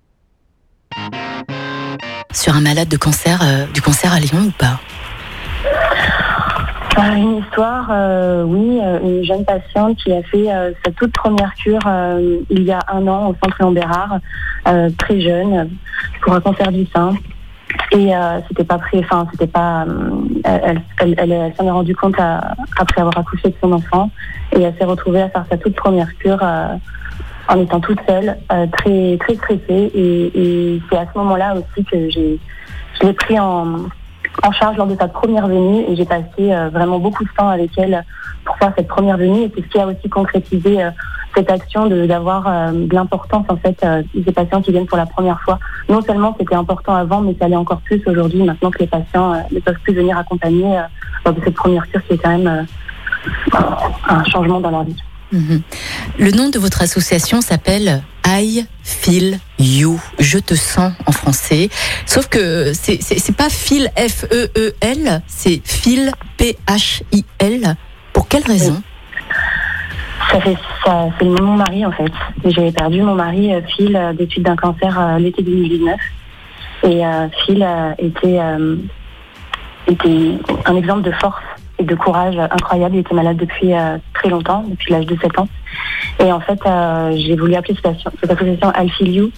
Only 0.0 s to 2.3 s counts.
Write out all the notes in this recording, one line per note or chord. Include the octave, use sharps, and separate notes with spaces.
G#2 A#4
C3 A#3
C#3 C5
D5 A#5